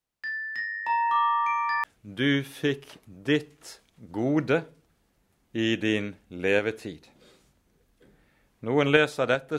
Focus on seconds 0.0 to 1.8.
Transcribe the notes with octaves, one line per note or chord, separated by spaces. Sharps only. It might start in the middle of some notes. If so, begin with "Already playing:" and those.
A6
A#6
A#5
D6
D7
A6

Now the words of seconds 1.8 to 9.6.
du fikk ditt gode i din levetid. Noen leser dette